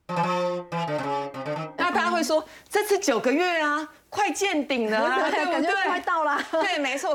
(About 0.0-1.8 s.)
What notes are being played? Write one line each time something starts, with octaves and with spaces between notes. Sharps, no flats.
F3
E3
F3
E3
D3
C3
C#3
C3
D3
D#3